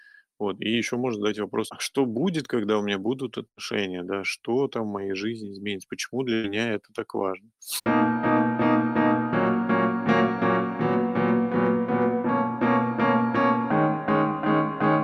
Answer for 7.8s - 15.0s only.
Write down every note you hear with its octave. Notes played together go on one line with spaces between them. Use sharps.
B2 A#3 D#4
B2 A#3 D#4
B2 A#3 D#4
B2 A#3 D#4
A#2 F#3 A#3 C#4
A#2 F#3 A#3 C#4
A#2 F#3 A#3 C#4
A#2 F#3 A#3 C#4
A#2 F#3 B3
A#2 F#3 B3
A#2 F#3 B3
A#2 F#3 B3
B2 A#3 C#4
B2 A#3 C#4
B2 A#3 C#4
B2 A#3 C#4
D#3 G#3 C#4
D#3 G#3 C#4
D#3 G#3 C#4
D#3 G#3 C#4